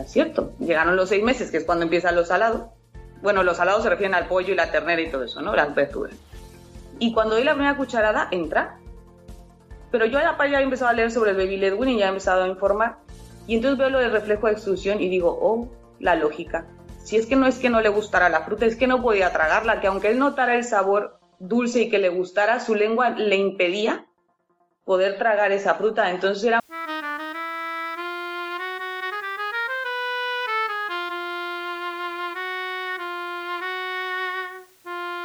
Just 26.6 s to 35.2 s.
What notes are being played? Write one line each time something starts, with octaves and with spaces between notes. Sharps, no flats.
E4
D#4
D4
D#4
E4
F4
F#4
F#4
F#4
G#4
G4
G#4
A#4
C5
B4
A4
G#4
F4
F4
F#4
F4
F#4
F4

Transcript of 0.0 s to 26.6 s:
cierto. Llegaron los seis meses, que es cuando empieza lo salado. Bueno, los salados se refieren al pollo y la ternera y todo eso, ¿no? Las verduras. Y cuando doy la primera cucharada, entra. Pero yo ya he empezado a leer sobre el baby led weaning, ya he empezado a informar. Y entonces veo lo del reflejo de extrusión y digo, oh, la lógica. Si es que no es que no le gustara la fruta, es que no podía tragarla, que aunque él notara el sabor dulce y que le gustara, su lengua le impedía poder tragar esa fruta. Entonces era